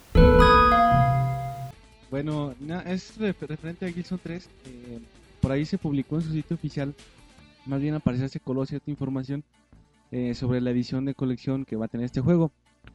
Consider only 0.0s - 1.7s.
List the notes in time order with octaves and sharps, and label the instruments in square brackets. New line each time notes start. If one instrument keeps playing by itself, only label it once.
[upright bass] D#3 B3 [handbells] A4 B4
[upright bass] A#3 [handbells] B5 D#6 G#6
[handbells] F5
[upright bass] C3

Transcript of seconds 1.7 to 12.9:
bueno, es referente a Killzone 3. Eh, por ahí se publicó en su sitio oficial más bien apareció se coló cierta información eh, sobre la edición de colección que va a tener este juego.